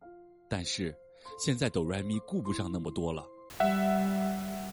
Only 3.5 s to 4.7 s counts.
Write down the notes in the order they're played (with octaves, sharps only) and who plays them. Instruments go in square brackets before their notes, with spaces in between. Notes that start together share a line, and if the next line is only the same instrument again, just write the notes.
[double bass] G3 [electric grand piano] E5 F#5